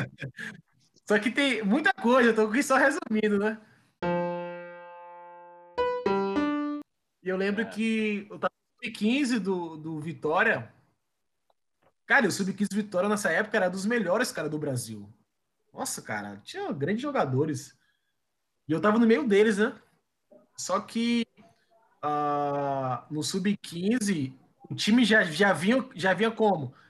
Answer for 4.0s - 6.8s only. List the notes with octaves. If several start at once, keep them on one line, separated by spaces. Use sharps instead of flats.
F3
B4
G3
D4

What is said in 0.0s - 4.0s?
só que tem muita coisa, eu tô aqui só resumindo, né?